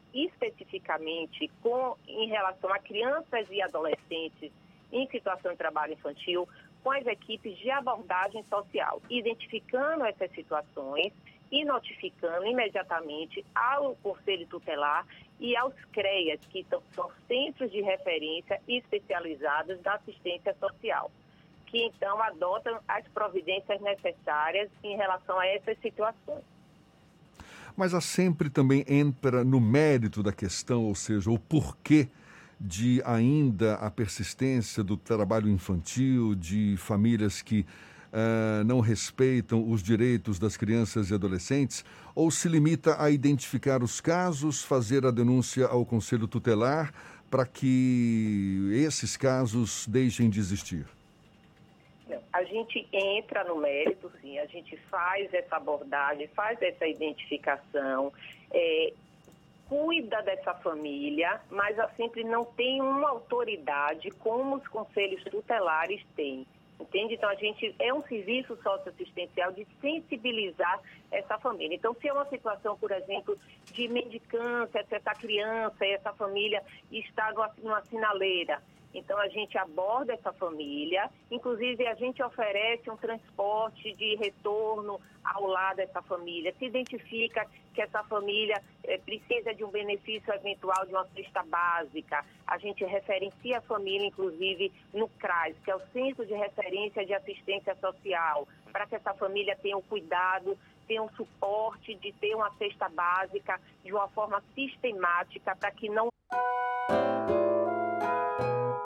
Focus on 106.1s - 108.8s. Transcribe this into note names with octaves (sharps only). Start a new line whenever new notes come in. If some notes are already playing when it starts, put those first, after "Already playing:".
B4 F#5
A2 C4 G4 C#5 D5
F4 G#4 D5
F5
G#4 A#4 B4
B2 G#5